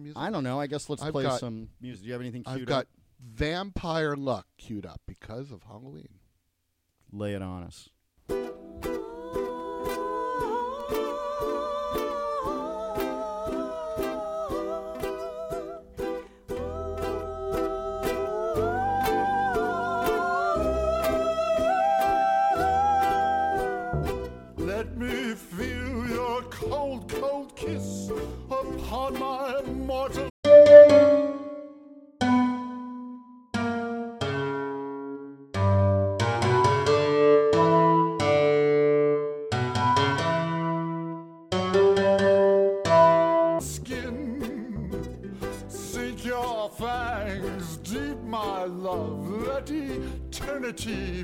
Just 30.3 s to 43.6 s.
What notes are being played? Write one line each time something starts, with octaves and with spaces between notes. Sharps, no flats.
D4
D4
C#4
B3
A#3
C#3
G2
A#2
B2
C#3
D3
E3
D3
B2
B2
C#3
E3
F#3
G3
G3
G3
E3